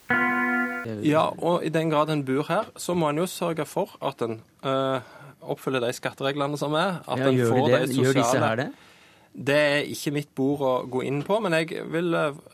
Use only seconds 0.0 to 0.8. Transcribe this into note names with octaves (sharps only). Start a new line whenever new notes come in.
B3 F4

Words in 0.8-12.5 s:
Ja, og i den grad en bor her, så må en jo sørge for at en øh, oppfyller de skattereglene som er. At ja, en får de? De sosiale... Gjør disse her det? Det er ikke mitt bord å gå inn på, men jeg vil uh,